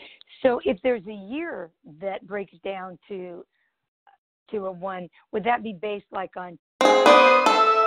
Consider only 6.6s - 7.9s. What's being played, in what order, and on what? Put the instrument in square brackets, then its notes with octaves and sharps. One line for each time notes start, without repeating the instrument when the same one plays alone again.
[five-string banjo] C4 G#4
[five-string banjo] B3 D5 [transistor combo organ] C5 D#6
[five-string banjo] A4 [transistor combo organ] E5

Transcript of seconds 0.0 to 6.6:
So if there's a year that breaks down to to a one, would that be based like on